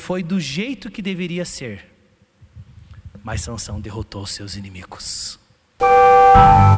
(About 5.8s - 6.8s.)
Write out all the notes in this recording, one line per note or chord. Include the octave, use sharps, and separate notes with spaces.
B4 G5 D6
G2 D3 A5 B5 E6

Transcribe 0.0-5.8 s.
foi do jeito que deveria ser, mas Sansão derrotou seus inimigos.